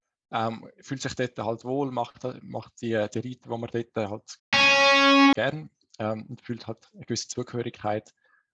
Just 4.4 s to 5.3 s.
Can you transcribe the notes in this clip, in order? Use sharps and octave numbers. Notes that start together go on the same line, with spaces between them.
C#4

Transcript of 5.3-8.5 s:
gern ähm, und fühlt halt eine gewisse Zugehörigkeit.